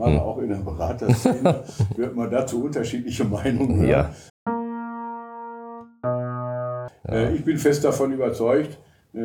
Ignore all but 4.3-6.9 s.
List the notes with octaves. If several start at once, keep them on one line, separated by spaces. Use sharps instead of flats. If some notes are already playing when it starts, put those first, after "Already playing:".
A#3
B2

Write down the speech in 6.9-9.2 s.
ja. Äh, ich bin fest davon überzeugt,